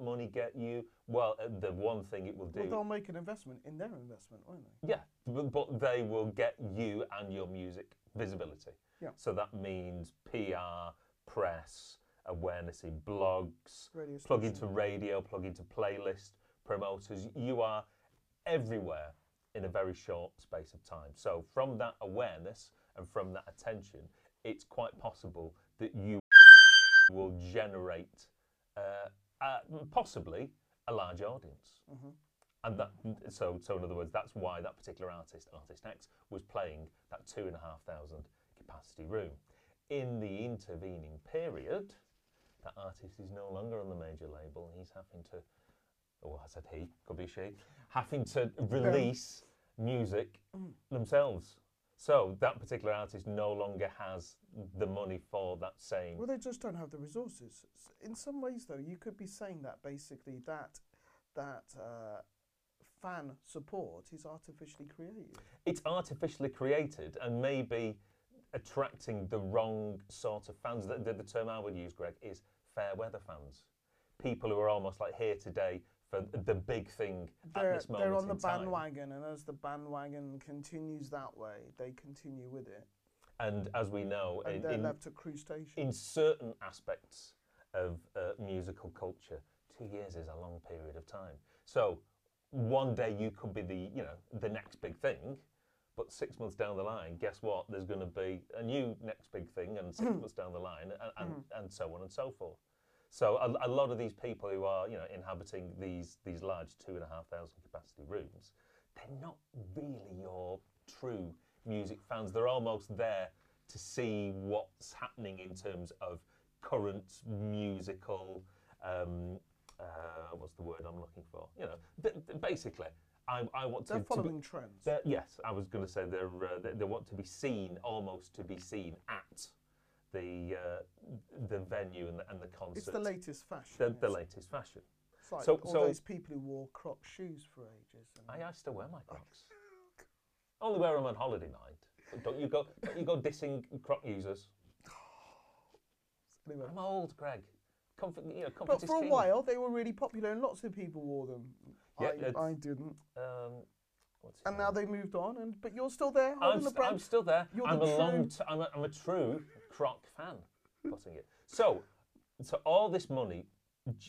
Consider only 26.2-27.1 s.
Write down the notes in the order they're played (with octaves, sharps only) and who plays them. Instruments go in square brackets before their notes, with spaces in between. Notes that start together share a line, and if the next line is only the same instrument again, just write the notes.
[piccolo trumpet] G6